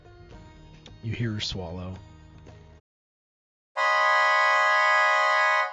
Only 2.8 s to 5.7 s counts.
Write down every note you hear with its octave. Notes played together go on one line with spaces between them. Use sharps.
C#5 D#5 F#5 G#5 B5 C6